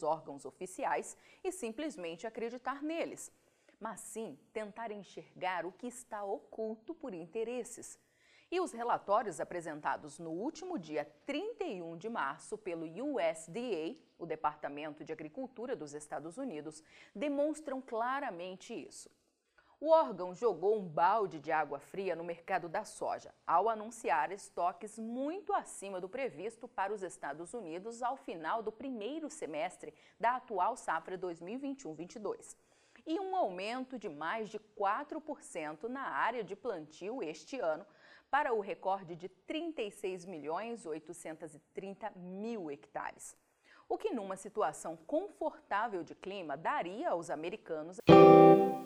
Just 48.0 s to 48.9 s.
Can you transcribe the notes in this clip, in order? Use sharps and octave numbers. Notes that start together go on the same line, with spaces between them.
E3 G3 C4 G4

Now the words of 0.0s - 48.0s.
órgãos oficiais e simplesmente acreditar neles, mas sim tentar enxergar o que está oculto por interesses. E os relatórios apresentados no último dia 31 de março pelo USDA, o Departamento de Agricultura dos Estados Unidos, demonstram claramente isso. O órgão jogou um balde de água fria no mercado da soja, ao anunciar estoques muito acima do previsto para os Estados Unidos ao final do primeiro semestre da atual safra 2021-22 e um aumento de mais de 4% na área de plantio este ano, para o recorde de 36 milhões 830 mil hectares o que numa situação confortável de clima daria aos americanos